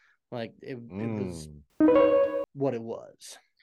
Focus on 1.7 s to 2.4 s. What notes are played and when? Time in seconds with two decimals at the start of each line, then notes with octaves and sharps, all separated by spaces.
1.80 D#4
1.88 B4
1.96 C#5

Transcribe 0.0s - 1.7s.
like it, it was Mm.